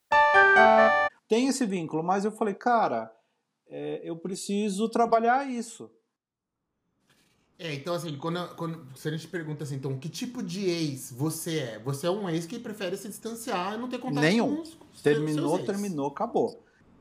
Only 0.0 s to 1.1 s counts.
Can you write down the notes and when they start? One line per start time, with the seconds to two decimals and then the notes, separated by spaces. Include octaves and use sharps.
0.12 D5 A5
0.34 G4 G5
0.56 A3 F#5
0.78 D5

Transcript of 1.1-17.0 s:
Tem esse vínculo, mas eu falei, cara, é, eu preciso trabalhar isso. É, então assim, quando, quando se a gente pergunta assim, então, que tipo de ex você é? Você é um ex que prefere se distanciar e não ter contato Nenhum. com os com Terminou, terminou, acabou.